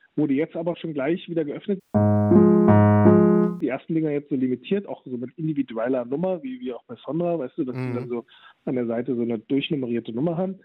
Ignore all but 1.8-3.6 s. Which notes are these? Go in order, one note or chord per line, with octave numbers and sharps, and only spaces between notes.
G#2
F3 G#3
G#2
F3 G#3